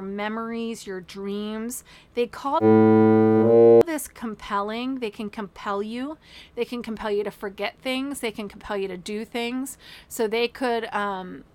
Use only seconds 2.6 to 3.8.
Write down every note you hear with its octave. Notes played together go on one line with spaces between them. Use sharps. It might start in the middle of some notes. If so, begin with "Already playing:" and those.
Already playing: A2
A#2